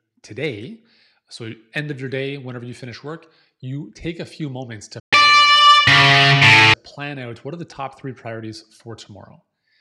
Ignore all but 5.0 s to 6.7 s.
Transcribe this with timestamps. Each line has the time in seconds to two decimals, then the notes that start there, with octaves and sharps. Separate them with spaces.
5.14 D5
5.88 C#3
6.43 A2